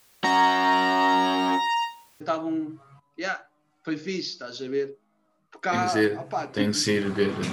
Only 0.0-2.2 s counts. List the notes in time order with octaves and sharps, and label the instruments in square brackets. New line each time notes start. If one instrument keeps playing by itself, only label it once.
[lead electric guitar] C#4 F#4 [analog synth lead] A#5